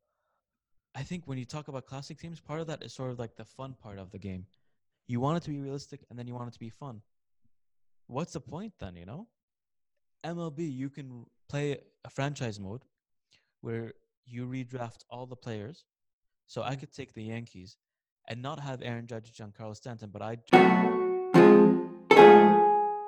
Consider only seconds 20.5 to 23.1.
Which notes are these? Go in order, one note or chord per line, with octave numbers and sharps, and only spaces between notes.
B2 F#3 A3 F#4
F2 F3 G#3
A4
G#2 F3 A3 G#4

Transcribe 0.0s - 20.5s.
I think when you talk about classic teams, part of that is sort of like the fun part of the game. You want it to be realistic, and then you want it to be fun. What's the point then? You know, MLB you can play a franchise mode where you redraft all the players. So I could take the Yankees and not have Aaron Judge, and Giancarlo Stanton, but I